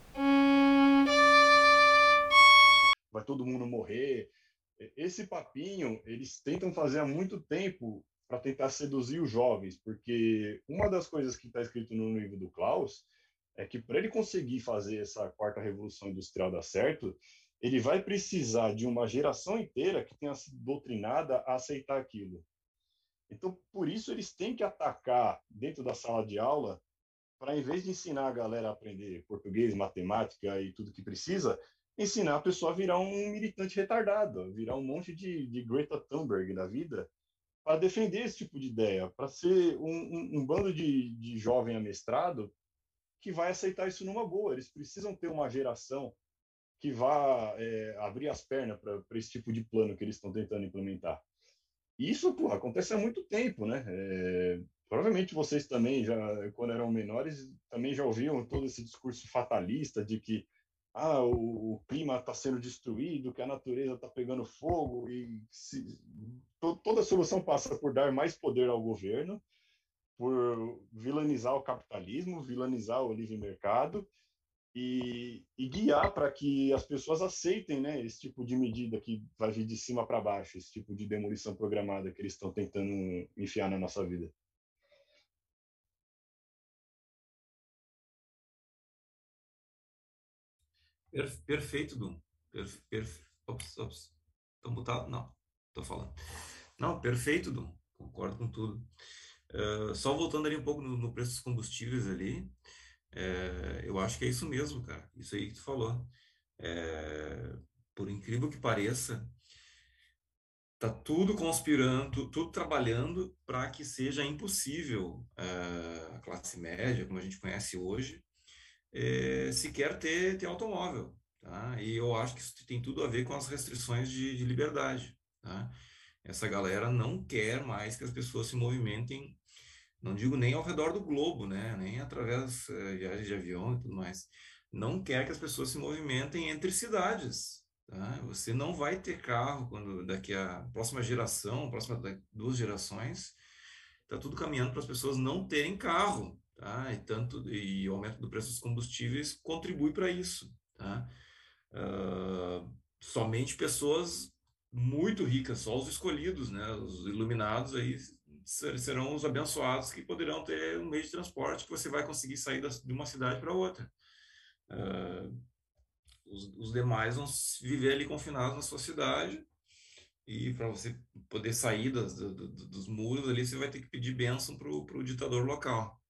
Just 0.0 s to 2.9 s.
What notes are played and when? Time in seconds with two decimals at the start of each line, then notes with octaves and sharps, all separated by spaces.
0.17 C#4
1.09 D5
2.32 C#6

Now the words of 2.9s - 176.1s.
vai todo mundo morrer esse papinho eles tentam fazer há muito tempo para tentar seduzir os jovens, porque uma das coisas que está escrito no livro do Klaus é que para ele conseguir fazer essa quarta revolução industrial dar certo, ele vai precisar de uma geração inteira que tenha sido doutrinada a aceitar aquilo. Então, por isso eles têm que atacar dentro da sala de aula para, em vez de ensinar a galera a aprender português, matemática e tudo que precisa, ensinar a pessoa a virar um militante retardado, virar um monte de, de Greta Thunberg na vida, para defender esse tipo de ideia, para ser um, um, um bando de, de jovem amestrado que vai aceitar isso numa boa. Eles precisam ter uma geração que vá é, abrir as pernas para esse tipo de plano que eles estão tentando implementar. Isso, acontece há muito tempo, né? É, provavelmente vocês também, já quando eram menores, também já ouviam todo esse discurso fatalista de que ah, o, o clima está sendo destruído, que a natureza está pegando fogo e se, to, toda solução passa por dar mais poder ao governo, por vilanizar o capitalismo, vilanizar o livre mercado e, e guiar para que as pessoas aceitem né, esse tipo de medida que vai vir de cima para baixo, esse tipo de demolição programada que eles estão tentando enfiar na nossa vida. perfeito, Dum. Perfe, perfe, ops, ops. Tô mutado? Não, tô falando. Não, perfeito, Dum. Concordo com tudo. Uh, só voltando ali um pouco no, no preço dos combustíveis ali, é, eu acho que é isso mesmo, cara. Isso aí que tu falou. É, por incrível que pareça, tá tudo conspirando, tudo trabalhando para que seja impossível uh, a classe média, como a gente conhece hoje, é, sequer ter, ter automóvel. Tá? E eu acho que isso tem tudo a ver com as restrições de, de liberdade. Tá? Essa galera não quer mais que as pessoas se movimentem, não digo nem ao redor do globo, né? nem através é, viagens de avião e tudo mais. Não quer que as pessoas se movimentem entre cidades. Tá? Você não vai ter carro quando daqui a próxima geração, próxima duas gerações, está tudo caminhando para as pessoas não terem carro tá? E tanto e o aumento do preço dos combustíveis contribui para isso, tá? Uh, somente pessoas muito ricas, só os escolhidos, né? Os iluminados aí serão os abençoados que poderão ter um meio de transporte que você vai conseguir sair de uma cidade para outra. Uh, os, os, demais vão viver ali confinados na sua cidade e para você poder sair das, do, do, dos muros ali, você vai ter que pedir bênção para o ditador local.